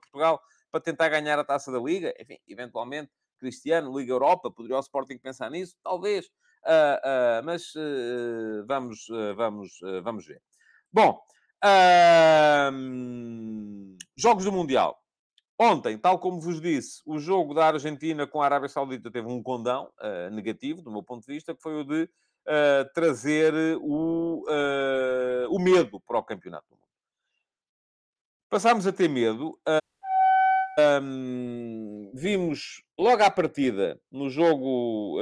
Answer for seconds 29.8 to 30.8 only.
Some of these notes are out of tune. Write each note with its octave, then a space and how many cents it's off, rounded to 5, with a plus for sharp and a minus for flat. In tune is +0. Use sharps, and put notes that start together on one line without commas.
F#5 +45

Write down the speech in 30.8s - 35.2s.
Um, vimos logo à partida, no jogo...